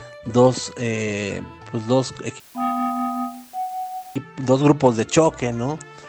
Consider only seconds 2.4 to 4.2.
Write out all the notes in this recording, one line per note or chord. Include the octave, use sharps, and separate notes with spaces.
B3 F5 G5 D#6
F#5